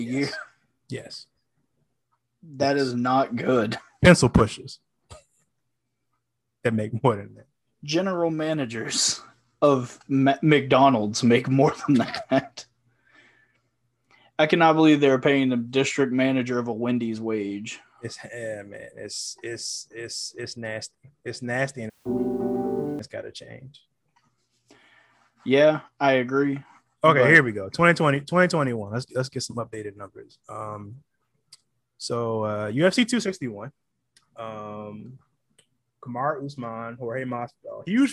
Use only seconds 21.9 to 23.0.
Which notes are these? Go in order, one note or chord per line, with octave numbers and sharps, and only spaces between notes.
C2 B2 G3 F#4
F#4
G4
C2 B2 G3 F#4
G4
A4
D3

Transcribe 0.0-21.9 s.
year. Yes, That is not good. pencil pushers that make more than that. General managers of Ma- McDonald's make more than that. I cannot believe they're paying the district manager of a Wendy's wage. It's yeah, man. It's it's it's it's nasty. It's nasty and